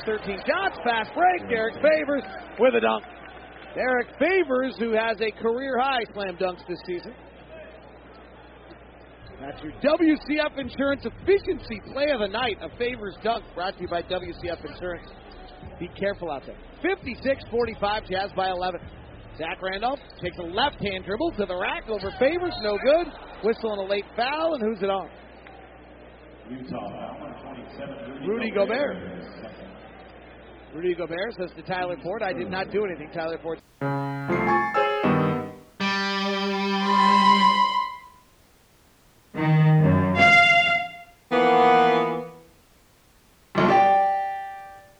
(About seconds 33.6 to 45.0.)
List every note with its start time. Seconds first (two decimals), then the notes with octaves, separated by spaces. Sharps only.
33.81 C#3
34.28 C2 F3 A3 C7
34.47 G#5 C#6 A6
34.74 G#4 C5 C#5 G#5 E6
35.03 G2 D#3 B3 G4 D#5 E7
35.81 G3
36.83 B5 C6
39.34 D#3
39.79 F#2
40.19 F5
41.32 E3 F3 A#3 B3
43.55 B1 G2
43.68 G4 D5 G5